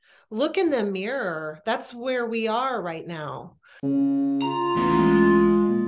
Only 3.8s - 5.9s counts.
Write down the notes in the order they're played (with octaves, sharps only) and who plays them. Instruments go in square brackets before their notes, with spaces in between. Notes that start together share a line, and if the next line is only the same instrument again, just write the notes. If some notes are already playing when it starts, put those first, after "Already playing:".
[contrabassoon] C#3
[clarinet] F4 [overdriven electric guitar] A#5
[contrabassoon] A1 [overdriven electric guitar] E2 B3
[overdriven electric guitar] G#3
[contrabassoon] A#2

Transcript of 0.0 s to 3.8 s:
look in the mirror. That's where we are right now.